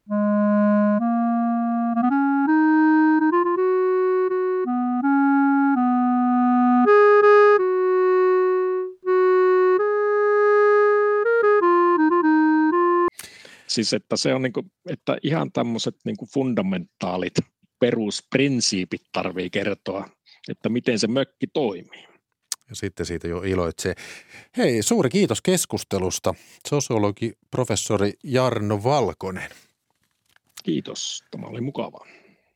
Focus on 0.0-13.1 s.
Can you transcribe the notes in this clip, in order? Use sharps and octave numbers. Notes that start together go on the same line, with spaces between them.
G#3
A#3
A#3
B3
C#4
D#4
D#4
F4
F4
F#4
F#4
B3
C#4
B3
G#4
G#4
F#4
F#4
G#4
A#4
G#4
F4
D#4
F4
D#4
F4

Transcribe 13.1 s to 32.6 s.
Siis että se on niin kuin, että ihan tämmöiset niin fundamentaalit perusprinsiipit tarvii kertoa, että miten se mökki toimii. Ja sitten siitä jo iloitsee. Hei, suuri kiitos keskustelusta, sosiologi professori Jarno Valkonen. Kiitos, tämä oli mukavaa.